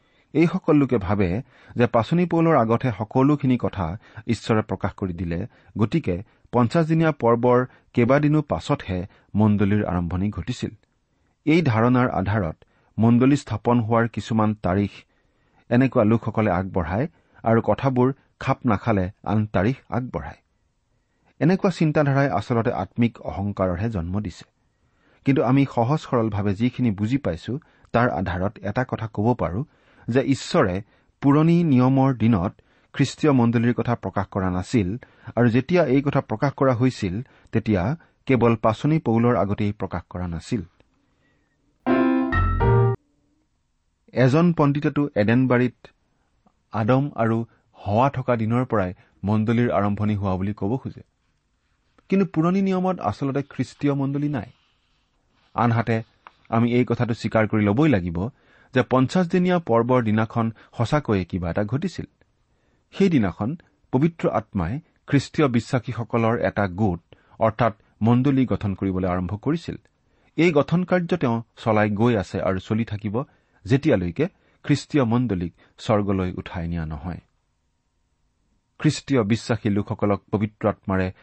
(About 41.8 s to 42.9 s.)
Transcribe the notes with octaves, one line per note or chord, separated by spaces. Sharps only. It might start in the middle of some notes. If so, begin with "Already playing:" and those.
C4 E4 F4
F1 E6 A#6
A#2 A3 G4 A#4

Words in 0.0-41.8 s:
এইসকল লোকে ভাবে যে পাচনি পৌলৰ আগতহে সকলোখিনি কথা ঈশ্বৰে প্ৰকাশ কৰি দিলে গতিকে পঞ্চাছদিনীয়া পৰ্বৰ কেইবাদিনো পাছতহে মণ্ডলীৰ আৰম্ভণি ঘটিছিল। এই ধাৰণাৰ আধাৰত মণ্ডলী স্থাপন হোৱাৰ কিছুমান তাৰিখ এনেকুৱা লোকসকলে আগবঢ়ায় আৰু কথাবোৰ খাপ নাখালে আন তাৰিখ আগবঢ়ায়। এনেকুৱা চিন্তাধাৰাই আচলতে আম্মিক অহংকাৰৰহে জন্ম দিছে। কিন্তু আমি সহজ সৰলভাৱে যিখিনি বুজি পাইছো তাৰ আধাৰত এটা কথা ক'ব পাৰো যে ঈশ্বৰে পুৰণি নিয়মৰ দিনত খ্ৰীষ্টীয় মণ্ডলীৰ কথা প্ৰকাশ কৰা নাছিল আৰু যেতিয়া এই কথা প্ৰকাশ কৰা হৈছিল তেতিয়া কেৱল পাচনি পৌলৰ আগতেই প্ৰকাশ কৰা নাছিল।